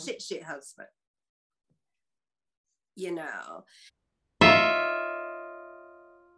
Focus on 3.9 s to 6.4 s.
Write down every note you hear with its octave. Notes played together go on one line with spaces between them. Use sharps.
F4 C#5 D#5 E5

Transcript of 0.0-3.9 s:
shit, shit husband you know,